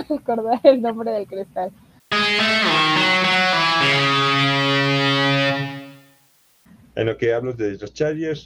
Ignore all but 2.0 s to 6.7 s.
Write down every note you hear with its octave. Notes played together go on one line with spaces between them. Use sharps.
G#3
A3
D#3
F#3
F#3
E3
C#3